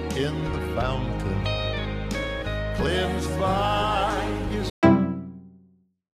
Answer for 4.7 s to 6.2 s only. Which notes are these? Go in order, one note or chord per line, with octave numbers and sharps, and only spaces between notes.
F#2 C3 G3 E4